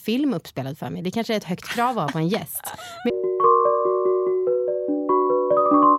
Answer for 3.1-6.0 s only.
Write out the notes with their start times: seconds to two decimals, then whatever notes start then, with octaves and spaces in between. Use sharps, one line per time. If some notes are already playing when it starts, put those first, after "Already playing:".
Already playing: F#4 A#4 D5
3.24 F#4
3.40 C#6
3.44 A#4 C6 D6
3.65 D5
3.85 F#4
4.06 F#4
4.27 F#4
4.47 B4
4.68 D5
4.88 D4
5.09 F#4 B5 C#6
5.30 B4
5.51 D5
5.57 D#6
5.66 D6
5.71 D4 C#6
5.83 C6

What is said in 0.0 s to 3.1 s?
film uppspelad för mig. Det kanske är ett högt krav att ha på en gäst. Men